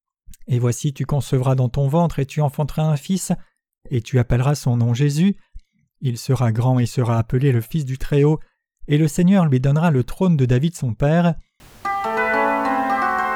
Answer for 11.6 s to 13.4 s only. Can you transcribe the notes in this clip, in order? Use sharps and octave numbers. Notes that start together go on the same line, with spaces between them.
G4
A3
B4
C#4
C4
G4
F#4
C5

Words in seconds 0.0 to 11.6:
Et voici tu concevras dans ton ventre et tu enfanteras un fils, et tu appelleras son nom Jésus. Il sera grand et sera appelé le Fils du Très-Haut, et le Seigneur lui donnera le trône de David son père,